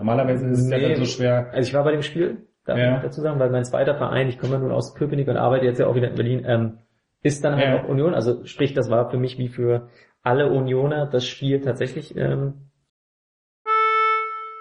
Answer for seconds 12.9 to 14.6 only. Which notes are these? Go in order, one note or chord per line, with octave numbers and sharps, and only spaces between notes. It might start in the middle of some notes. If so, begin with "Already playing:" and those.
A4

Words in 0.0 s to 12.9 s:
Normalerweise ist es ja Nee. dann so schwer. Also ich war bei dem Spiel, darf Ja. ich noch dazu sagen, weil mein zweiter Verein, ich komme ja nun aus Köpenick und arbeite jetzt ja auch wieder in Berlin, ähm, ist dann halt Ja. auch Union. Also sprich, das war für mich wie für alle Unioner das Spiel tatsächlich ähm,